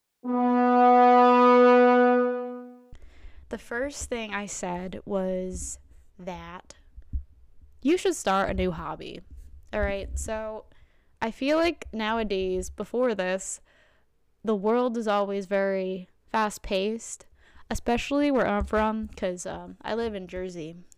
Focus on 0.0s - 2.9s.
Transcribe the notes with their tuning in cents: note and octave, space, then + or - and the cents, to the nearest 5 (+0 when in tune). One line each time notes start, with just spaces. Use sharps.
B3 +0